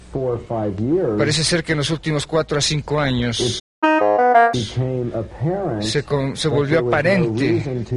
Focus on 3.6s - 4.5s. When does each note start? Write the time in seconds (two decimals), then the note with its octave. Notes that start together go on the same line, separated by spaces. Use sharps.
3.83 D#4
4.00 G#2
4.18 B3
4.34 A#3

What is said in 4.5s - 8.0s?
became apparent se, con- se volvió aparente